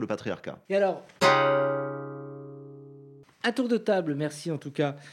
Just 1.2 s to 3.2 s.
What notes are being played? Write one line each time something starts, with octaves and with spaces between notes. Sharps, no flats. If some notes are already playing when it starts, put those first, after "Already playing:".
C#3 C#4 D#4 F4 G4 F#5